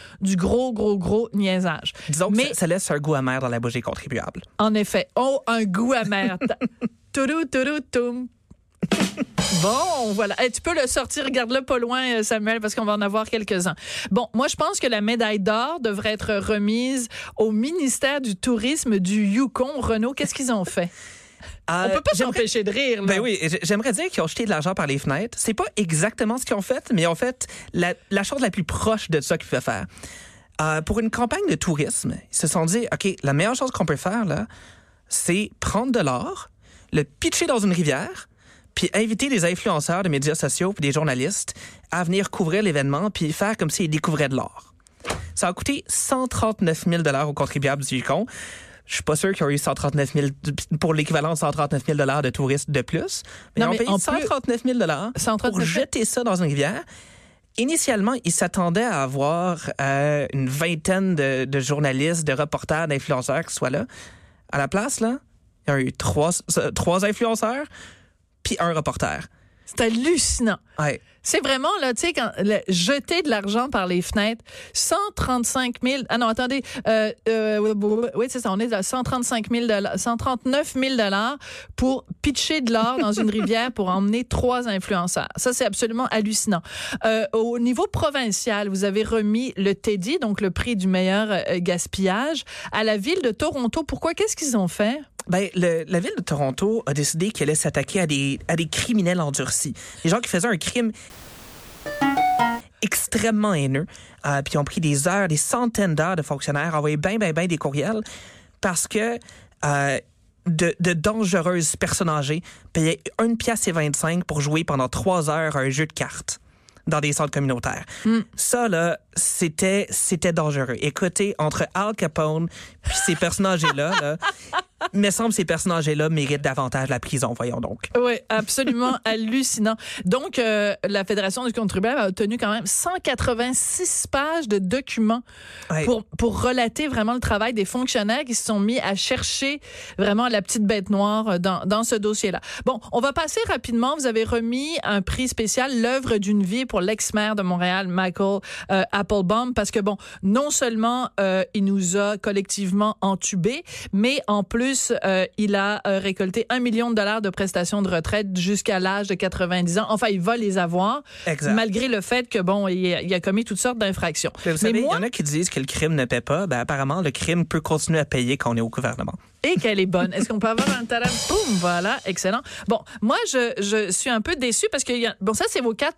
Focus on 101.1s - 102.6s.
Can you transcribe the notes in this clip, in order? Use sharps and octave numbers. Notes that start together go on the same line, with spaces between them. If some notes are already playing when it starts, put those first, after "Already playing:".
D5
C#4
F#5
A#3